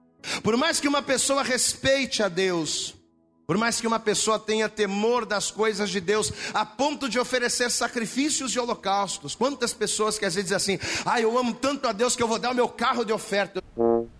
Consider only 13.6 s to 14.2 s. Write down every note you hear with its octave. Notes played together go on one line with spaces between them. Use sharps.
A#2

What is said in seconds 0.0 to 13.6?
por mais que uma pessoa respeite a Deus, por mais que uma pessoa tenha temor das coisas de Deus, a ponto de oferecer sacrifícios e holocaustos. Quantas pessoas que às vezes dizem assim: ah, eu amo tanto a Deus que eu vou dar o meu carro de oferta.